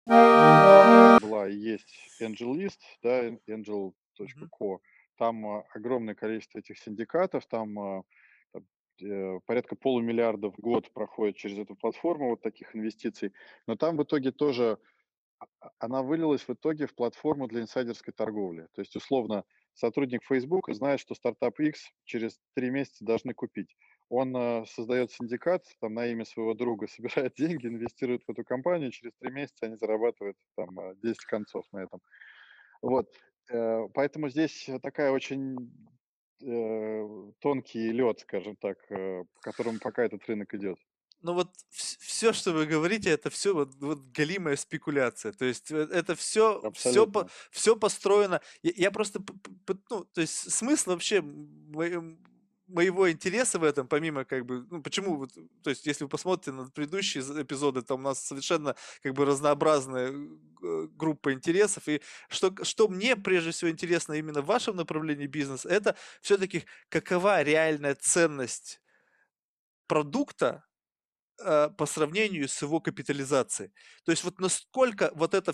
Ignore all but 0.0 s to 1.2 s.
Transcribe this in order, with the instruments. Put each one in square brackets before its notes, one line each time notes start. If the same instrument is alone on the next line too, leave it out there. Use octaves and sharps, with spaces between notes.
[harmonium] A#3 [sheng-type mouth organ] G4 A#4 D#5 G5
[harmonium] D#3
G3
A#3